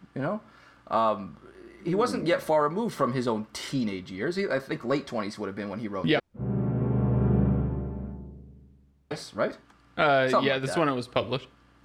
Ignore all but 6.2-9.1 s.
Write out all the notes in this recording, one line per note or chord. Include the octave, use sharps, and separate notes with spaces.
C#2 B2 D3 F3 G3 A3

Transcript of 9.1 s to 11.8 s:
this, right? Uh, Something yeah, like this that. one it was published,